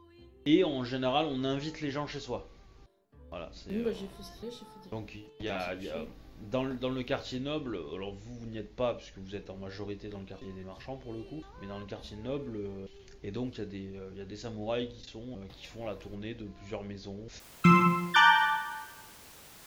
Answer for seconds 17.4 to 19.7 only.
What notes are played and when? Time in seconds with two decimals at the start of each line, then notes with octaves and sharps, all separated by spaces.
17.64 F3 C6 E6
18.14 A5 A#5 D6 F#6 G6 A6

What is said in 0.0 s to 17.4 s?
et en général on invite les gens chez soi. Voilà, c'est... Oui, bah, euh, j'ai fait j'ai fait des- donc il y a- dans, le, dans le quartier noble, alors vous, vous n'y êtes pas puisque vous êtes en majorité dans le quartier des marchands pour le coup, mais dans le quartier noble, euh, et donc il y, a des, euh, il y a des samouraïs qui, sont, euh, qui font la tournée de plusieurs maisons,